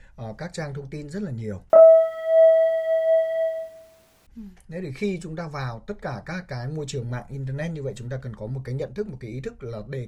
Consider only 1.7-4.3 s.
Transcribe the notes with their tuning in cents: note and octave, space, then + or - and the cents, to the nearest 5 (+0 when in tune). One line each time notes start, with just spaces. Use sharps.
E5 -25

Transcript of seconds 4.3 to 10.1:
Ừ. Thế thì khi chúng ta vào tất cả các cái môi trường mạng internet như vậy chúng ta cần có một cái nhận thức, một cái ý thức là đề